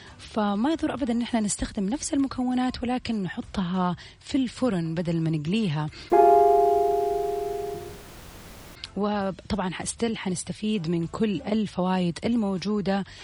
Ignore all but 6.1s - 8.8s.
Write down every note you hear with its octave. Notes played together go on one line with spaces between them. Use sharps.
F4 G4 G#4 F5 G#5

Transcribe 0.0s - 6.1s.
فما يضر أبدا إن إحنا نستخدم نفس المكونات ولكن نحطها في الفرن بدل ما نقليها.